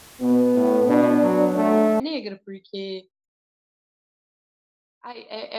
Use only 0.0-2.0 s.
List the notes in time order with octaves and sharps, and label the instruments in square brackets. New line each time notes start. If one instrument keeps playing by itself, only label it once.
[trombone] B2 [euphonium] B3
[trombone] A2
[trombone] B2 [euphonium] D4
[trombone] F#3
[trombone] A3 [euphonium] D4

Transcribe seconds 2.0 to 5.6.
negra, porque é,